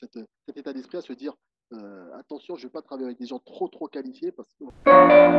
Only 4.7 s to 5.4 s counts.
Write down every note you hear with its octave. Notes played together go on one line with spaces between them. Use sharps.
F3 B3 D4 C#5
D5